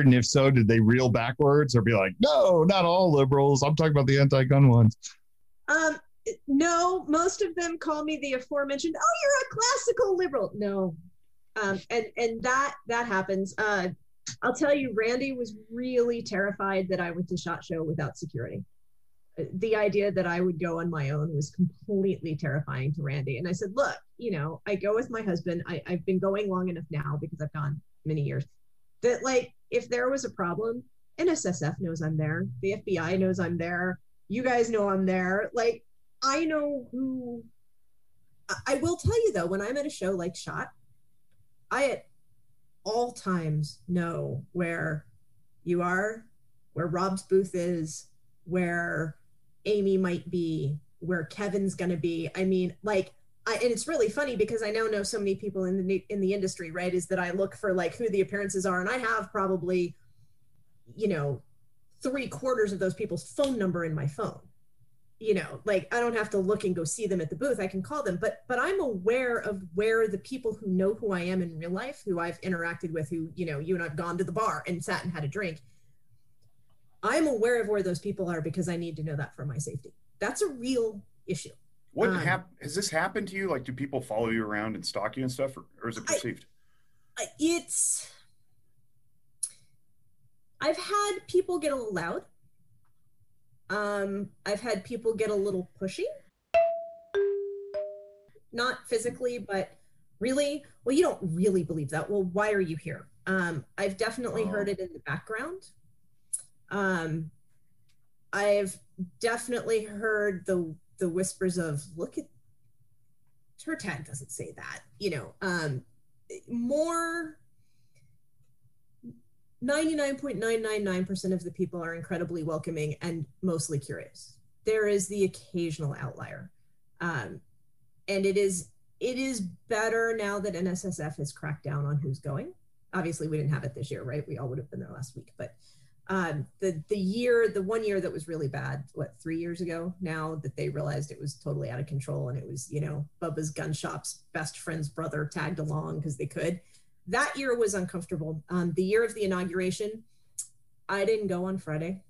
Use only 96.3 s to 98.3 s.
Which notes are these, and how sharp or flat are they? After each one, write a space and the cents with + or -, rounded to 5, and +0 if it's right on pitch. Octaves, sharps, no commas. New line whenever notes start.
E5 +30
G4 +35
D#5 -35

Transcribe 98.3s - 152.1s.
not physically, but really, well, you don't really believe that. Well, why are you here? Um, I've definitely oh. heard it in the background. Um, I've definitely heard the the whispers of look at her tag doesn't say that, you know. Um, more 99.999% of the people are incredibly welcoming and mostly curious there is the occasional outlier. Um, and it is it is better now that NSSF has cracked down on who's going. Obviously, we didn't have it this year, right? We all would have been there last week, but um, the the year, the one year that was really bad, what three years ago now that they realized it was totally out of control and it was you know Bubba's gun shop's best friend's brother tagged along because they could. That year was uncomfortable. Um, the year of the inauguration, I didn't go on Friday.